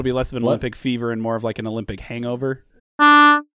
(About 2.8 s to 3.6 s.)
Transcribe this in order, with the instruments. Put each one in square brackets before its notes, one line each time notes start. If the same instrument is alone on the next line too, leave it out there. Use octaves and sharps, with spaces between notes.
[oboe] D4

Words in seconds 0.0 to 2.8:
be less of an What? Olympic fever and more of like an Olympic hangover.